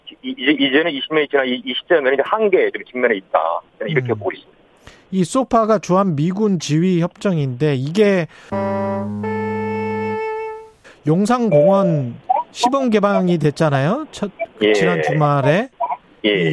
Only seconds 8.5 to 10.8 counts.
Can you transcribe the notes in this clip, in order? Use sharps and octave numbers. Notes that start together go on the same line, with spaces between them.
G#2 G3
A4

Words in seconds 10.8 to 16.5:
용산공원 시범 개방이 됐잖아요. 첫, 예. 지난 주말에 예.